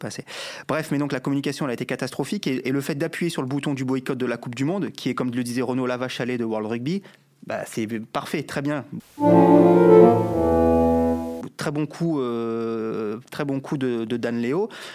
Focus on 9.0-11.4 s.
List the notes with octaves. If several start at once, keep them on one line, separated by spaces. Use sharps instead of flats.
A2 F3 D4
C#4
D4
F4
A#4
A4
A#3
E2 E3